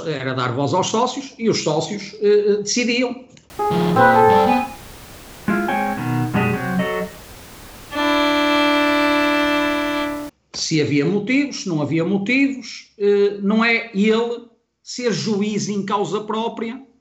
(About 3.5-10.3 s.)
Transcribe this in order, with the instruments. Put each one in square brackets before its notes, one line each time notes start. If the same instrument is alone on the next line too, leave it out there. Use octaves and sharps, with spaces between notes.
[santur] G#4
[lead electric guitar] D#3 F3
[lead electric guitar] A#2 [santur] C4 [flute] B4
[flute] A4 [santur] G#5
[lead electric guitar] G2 D5
[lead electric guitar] B3 [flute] G#5
[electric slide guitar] G#3 E4 F4
G#3 C4 C#5 G5 G#5
B2 D#3
F#2 B2 G#3 D4 G4 G#4
C3 F#3 C4
F#3 A4 D#5
[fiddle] D4 E4